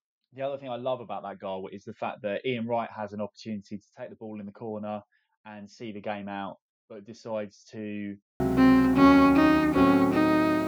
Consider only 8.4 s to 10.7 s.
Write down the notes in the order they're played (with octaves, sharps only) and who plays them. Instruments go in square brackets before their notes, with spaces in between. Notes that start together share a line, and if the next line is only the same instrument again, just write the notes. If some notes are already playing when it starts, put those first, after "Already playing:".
Already playing: [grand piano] C#2 C3 F#3
[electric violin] C4
[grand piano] D#2 D#3 F#3 [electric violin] C#4
[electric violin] D#4
[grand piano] A2 F#3 C4 [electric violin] C#4
[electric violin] D#4